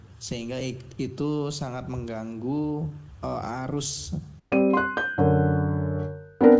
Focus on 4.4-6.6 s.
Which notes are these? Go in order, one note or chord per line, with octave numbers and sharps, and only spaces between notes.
G3 C4 D5 D#7
C6 F#6
G6
F#2 D3
B3 C4 D4 A#4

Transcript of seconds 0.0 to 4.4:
Sehingga itu sangat mengganggu uh, arus